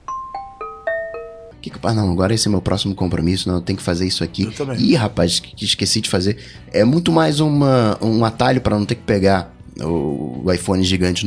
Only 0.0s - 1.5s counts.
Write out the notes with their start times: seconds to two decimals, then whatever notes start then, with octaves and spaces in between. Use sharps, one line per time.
0.08 C6
0.35 G5
0.61 A4
0.87 E5
1.14 A#4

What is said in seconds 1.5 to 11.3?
Que que, ah, não, agora esse é meu próximo compromisso, não, eu tenho que fazer isso aqui. Eu também. Ih, rapaz, que, que esqueci de fazer. É muito mais uma, um atalho pra não ter que pegar o, o iPhone gigante